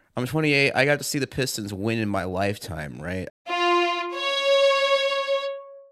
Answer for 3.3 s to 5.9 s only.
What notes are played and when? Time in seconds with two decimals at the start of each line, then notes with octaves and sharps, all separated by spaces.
3.48 F4
4.14 C#5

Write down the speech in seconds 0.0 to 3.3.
I'm 28. I got to see the Pistons win in my lifetime, right?